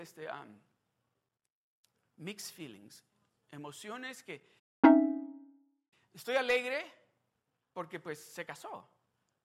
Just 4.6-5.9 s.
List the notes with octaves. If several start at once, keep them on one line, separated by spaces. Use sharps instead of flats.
C4 C#4 D#4 E5